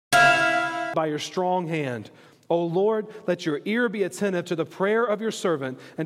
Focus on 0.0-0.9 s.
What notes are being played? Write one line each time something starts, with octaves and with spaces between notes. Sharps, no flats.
E4 F5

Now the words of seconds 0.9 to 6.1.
by your strong hand. O Lord, let your ear be attentive to the prayer of your servant and